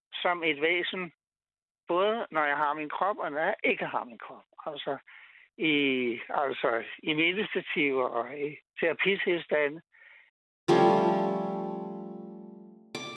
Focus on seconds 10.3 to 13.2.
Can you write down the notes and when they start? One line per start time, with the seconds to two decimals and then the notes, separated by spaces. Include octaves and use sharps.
10.68 F3 G3 A3 C#4
12.95 D6